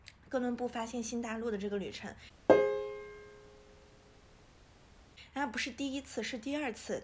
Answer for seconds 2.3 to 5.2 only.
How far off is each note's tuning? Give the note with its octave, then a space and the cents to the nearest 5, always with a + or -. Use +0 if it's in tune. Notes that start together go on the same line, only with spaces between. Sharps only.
G#4 +0 C5 +25